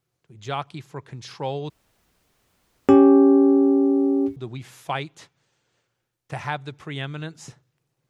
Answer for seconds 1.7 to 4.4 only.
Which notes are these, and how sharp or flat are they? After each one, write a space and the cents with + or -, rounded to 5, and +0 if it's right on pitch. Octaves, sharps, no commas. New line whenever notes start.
C#4 +0 G4 +0